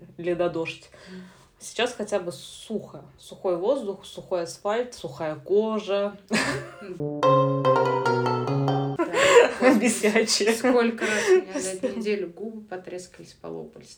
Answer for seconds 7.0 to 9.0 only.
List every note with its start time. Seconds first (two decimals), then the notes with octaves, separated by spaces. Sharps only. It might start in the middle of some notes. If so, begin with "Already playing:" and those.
Already playing: D3
7.22 C#3 C5
7.64 C3 C5
7.76 A#4
7.85 B4
8.05 B2 A#4
8.26 A4
8.47 C#3 G#4
8.68 G4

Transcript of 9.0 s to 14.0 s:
бесячая. Сколько раз у меня за эту неделю губы потрескались, полопались.